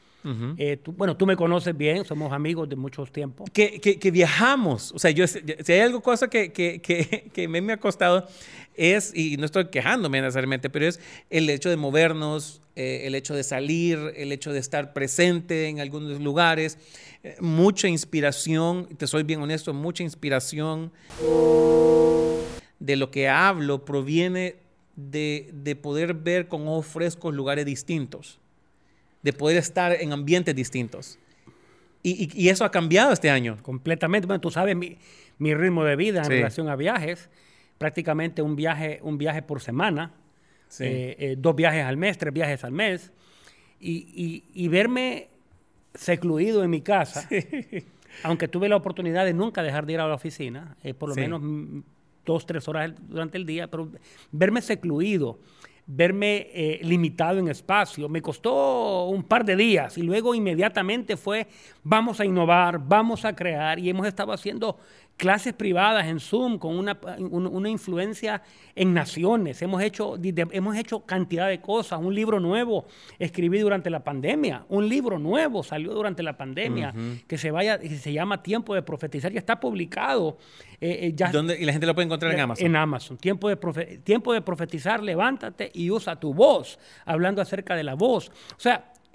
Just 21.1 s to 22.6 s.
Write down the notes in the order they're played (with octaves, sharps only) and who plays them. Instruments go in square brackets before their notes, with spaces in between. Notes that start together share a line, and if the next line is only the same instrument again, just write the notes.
[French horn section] E3 B3 A#4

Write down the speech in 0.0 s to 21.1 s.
Ujú. Eh, tú- bueno, tú me conoces bien, somos amigos de muchos tiempos. que, que- que viajamos. O sea, yo, si hay algo cosa que, que, que, que me, me ha costado es, y no estoy quejándome necesariamente, pero es el hecho de movernos, eh, el hecho de salir, el hecho de estar presente en algunos lugares, eh, mucha inspiración, te soy bien honesto, mucha inspiración